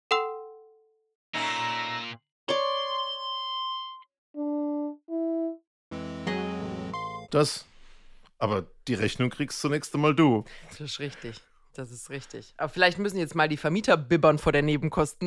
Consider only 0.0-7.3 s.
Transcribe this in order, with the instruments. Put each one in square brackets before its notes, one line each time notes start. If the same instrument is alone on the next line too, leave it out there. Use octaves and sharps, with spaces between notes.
[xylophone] A4 F#5 G5 C6 E6
[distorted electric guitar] A#2 [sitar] A3 C#4 D#4 [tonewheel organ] E6 A#6
[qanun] C#5 D5 [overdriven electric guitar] C6
[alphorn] D4
E4
[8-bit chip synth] F2 G#3 C4 [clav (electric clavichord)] E3
[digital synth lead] F#3 [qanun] G#4 D#5
[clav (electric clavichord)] A1
[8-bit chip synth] F5 [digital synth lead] C6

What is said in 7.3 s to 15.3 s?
das. Aber die Rechnung kriegst zunächst einmal du. Das ist richtig. Das ist richtig. Aber vielleicht müssen jetzt mal die Vermieter bibbern vor der Nebenkosten